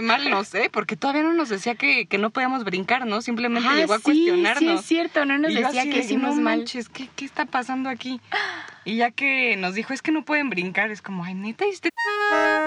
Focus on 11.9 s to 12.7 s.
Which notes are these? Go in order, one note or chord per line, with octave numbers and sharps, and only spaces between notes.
A#5
G#4 G#5
G#5
D#4 E5
G#5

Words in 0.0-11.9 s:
mal? No sé, porque todavía no nos decía que, que no podíamos brincar, ¿no? Simplemente Ah, llegó a sí, cuestionarnos. Sí, es cierto, no nos Y decía así que hicimos no mal. ¿qué, ¿qué está pasando aquí? Y ya que nos dijo, es que no pueden brincar, es como, ay, neta, hiciste